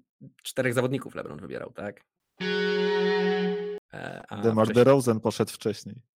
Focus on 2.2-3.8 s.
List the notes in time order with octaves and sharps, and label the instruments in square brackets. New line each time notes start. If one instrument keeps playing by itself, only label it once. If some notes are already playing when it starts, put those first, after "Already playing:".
[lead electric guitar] F#3 [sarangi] G#4